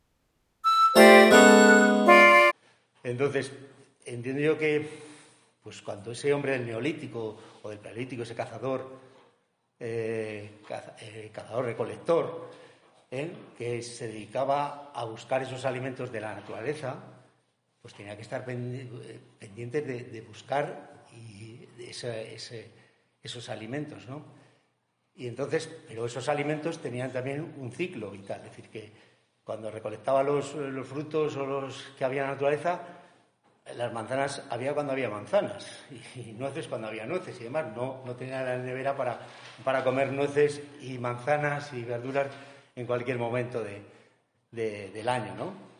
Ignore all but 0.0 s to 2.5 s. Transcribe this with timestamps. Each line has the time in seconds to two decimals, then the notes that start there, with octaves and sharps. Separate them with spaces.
0.65 E6
0.96 A3 F4 G4 C5 D5 A5
1.31 G#3 B3 C#4 A4 F#6
2.06 F4 D5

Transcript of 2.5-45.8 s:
Entonces, entiendo yo que pues cuando ese hombre del neolítico o del paleolítico, ese cazador, eh, eh, cazador recolector, ¿eh? que se dedicaba a buscar esos alimentos de la naturaleza, pues tenía que estar pendiente de, buscar y esos alimentos, ¿no? Y entonces, pero esos alimentos tenían también un ciclo vital, es decir, que cuando recolectaba los, los frutos o los que había en la naturaleza, las manzanas había cuando había manzanas y, nueces cuando había nueces y demás. No, no tenía la nevera para, para comer nueces y manzanas y verduras en cualquier momento de, del año, ¿no?